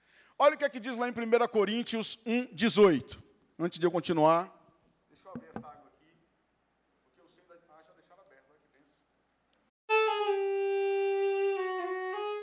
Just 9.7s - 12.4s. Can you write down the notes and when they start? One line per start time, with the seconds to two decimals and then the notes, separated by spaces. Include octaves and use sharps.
9.90 A4
10.08 G#4
10.20 G#4
10.27 G4
11.57 F#4
11.79 F4
11.85 F#4
12.14 G#4